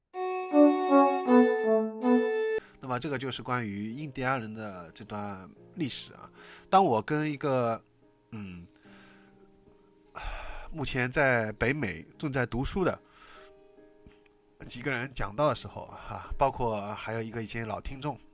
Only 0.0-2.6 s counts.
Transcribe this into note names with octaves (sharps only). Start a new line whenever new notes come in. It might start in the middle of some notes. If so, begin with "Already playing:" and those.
F#4
D4 F#4
C#4
B3 A4
A3
B3 A4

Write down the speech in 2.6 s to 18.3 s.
那么这个就是关于印第安人的这段历史啊。当我跟一个嗯。目前在北美正在读书的几个人讲到的时候，哈，包括还有一个以前老听众，